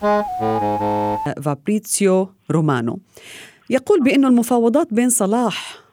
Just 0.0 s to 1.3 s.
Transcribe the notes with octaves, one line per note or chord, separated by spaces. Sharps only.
G#3 G#5
F#5
A2
G#5
G#2
G#2 A5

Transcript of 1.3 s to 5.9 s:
فابريتسيو رومانو. يقول بأن المفاوضات بين صلاح